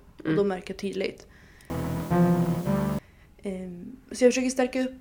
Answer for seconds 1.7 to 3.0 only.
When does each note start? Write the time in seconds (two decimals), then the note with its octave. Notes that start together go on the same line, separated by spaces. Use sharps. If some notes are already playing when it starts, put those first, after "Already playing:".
Already playing: E1 E2 C3 E3
2.11 E1 E2 C3 E3 F3
2.65 D2 D3 G3 A3